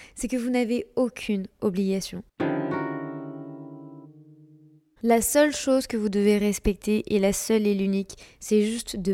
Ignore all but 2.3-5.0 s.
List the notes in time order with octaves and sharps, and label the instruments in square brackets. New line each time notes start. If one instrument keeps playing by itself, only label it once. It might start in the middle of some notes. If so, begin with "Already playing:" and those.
[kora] D3 D#3 F3 [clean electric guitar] C#4 E4 G4
[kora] F#4 A#4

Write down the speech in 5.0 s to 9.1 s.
La seule chose que vous devez respecter, et la seule et l'unique, c'est juste de